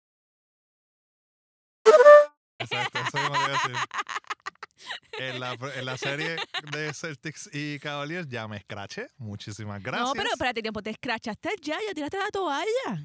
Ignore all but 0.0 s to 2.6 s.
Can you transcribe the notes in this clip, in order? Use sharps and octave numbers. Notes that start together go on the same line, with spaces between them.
A4
D#5
B4
D5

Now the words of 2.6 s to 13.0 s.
Exacto, eso mismo decir. En la, en la serie de Celtics y Cavaliers ya me escraché. Muchísimas gracias. No, pero espérate tiempo, te escrachaste ya, ya tiraste la toalla.